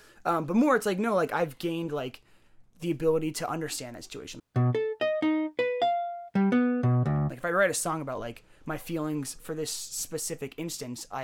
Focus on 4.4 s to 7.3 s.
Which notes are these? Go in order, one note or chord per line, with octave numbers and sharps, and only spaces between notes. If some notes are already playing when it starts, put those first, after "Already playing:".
B2
A4
D#5
D#4
B4
F5
G3
B3
B2
D2